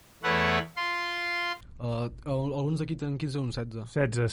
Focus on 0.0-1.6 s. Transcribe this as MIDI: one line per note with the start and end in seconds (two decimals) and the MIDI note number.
0.23 0.59 40
0.23 0.59 57
0.23 0.59 64
0.23 0.59 71
0.23 0.59 73
0.23 0.59 78
0.77 1.52 65
0.77 1.52 84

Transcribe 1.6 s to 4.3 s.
Uh, alguns d'aquí tenen 15 o uns 16. 16.